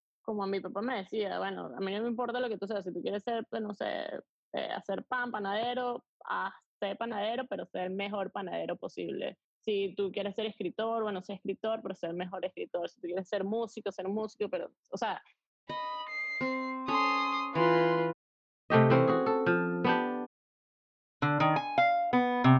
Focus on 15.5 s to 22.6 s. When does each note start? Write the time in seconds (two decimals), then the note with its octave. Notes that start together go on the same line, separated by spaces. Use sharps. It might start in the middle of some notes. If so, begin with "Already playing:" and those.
15.69 D#5 B5
16.10 C7
16.41 C4
16.88 C#4 A4 C6 D#6
17.55 E3 F4 B4 C6
18.70 C3 A3 G4 D#5
18.90 E3 C4 C#4
19.08 F#4 G#4
19.26 A4
19.46 F3
19.84 B3 D4 G4
21.22 D3
21.40 D#3
21.56 G#5
21.78 F5
22.13 B3
22.44 C3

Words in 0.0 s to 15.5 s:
como a mi papá me decía, bueno, a mí no me importa lo que tú seas, si tú quieres ser, pues, no sé, eh, hacer pan, panadero, haz, panadero, pero ser el mejor panadero posible. Si tú quieres ser escritor, bueno, ser escritor, pero ser el mejor escritor. Si tú quieres ser músico, ser músico, pero, o sea,